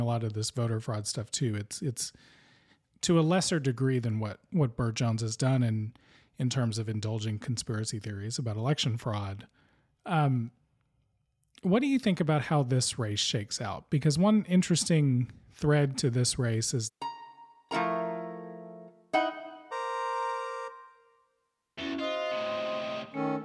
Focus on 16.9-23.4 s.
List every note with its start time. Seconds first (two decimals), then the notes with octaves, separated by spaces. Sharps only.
17.02 A#5
17.71 F3 A3 E4 A#4 A#5
19.13 D#4 E4 F#5
19.71 A#4 C5 A#5 D6
21.78 E2 C#4 E4 F#4
21.99 F4 F#4 C5 D#5 C6
22.32 A2 C3
23.14 D#3 A3 C#4 A4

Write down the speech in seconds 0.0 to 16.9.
a lot of this voter fraud stuff too, it's it's to a lesser degree than what what Burt Jones has done in in terms of indulging conspiracy theories about election fraud. Um, what do you think about how this race shakes out? Because one interesting thread to this race is